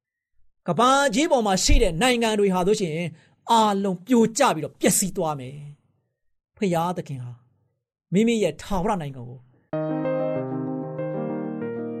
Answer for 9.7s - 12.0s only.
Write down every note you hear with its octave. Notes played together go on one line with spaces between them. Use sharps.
D#3 D#5
C4 D#4
D#3 C5
C4 D#4 D#5
C3
D#3 C4
C3
D#3 C4
D#3 C5
G3 A#3
D#3
G3 A#3
A#2 A#4
A#3 D#4